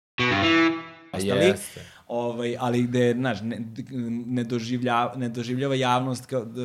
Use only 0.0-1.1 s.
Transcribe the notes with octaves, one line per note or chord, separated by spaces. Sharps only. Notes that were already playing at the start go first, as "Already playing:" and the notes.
B2
G2
E3